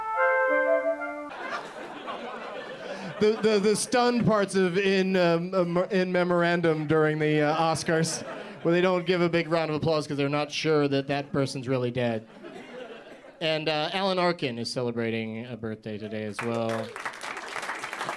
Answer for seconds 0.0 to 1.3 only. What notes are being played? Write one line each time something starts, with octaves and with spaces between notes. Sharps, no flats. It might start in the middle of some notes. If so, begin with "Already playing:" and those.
Already playing: A4
C5 F5
D4 D5
E5
D4 E5
F5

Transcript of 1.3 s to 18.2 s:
the, the, the stunned parts of in, um, um, in memorandum during the uh, Oscars, where they don't give a big round of applause because they're not sure that that person's really dead. And uh, Alan Arkin is celebrating a birthday today as well.